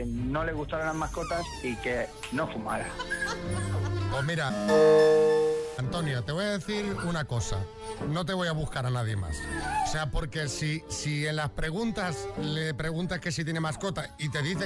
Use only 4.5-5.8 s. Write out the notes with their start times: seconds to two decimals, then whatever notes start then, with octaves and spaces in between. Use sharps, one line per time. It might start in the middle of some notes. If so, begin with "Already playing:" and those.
Already playing: G#2
4.68 D#3 A5
4.99 A5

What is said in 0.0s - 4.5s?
no le gustaran las mascotas y que no fumara. Pues mira,